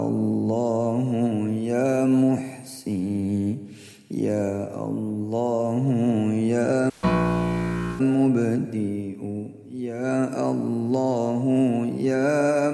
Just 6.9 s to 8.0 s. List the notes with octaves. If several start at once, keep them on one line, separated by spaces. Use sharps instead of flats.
A#1 B4 C#6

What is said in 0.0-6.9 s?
الله يا محسن يا الله يا